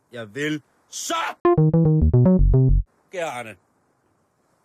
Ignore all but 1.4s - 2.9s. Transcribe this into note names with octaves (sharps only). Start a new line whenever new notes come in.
F4
D#3
E3
D#3
D#2
B2
F#3
F#1
C3
F#1